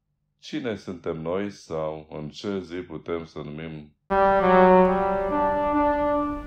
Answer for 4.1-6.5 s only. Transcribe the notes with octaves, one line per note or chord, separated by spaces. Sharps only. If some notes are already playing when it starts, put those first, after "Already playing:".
Already playing: G3
F#3
G3
D4
D4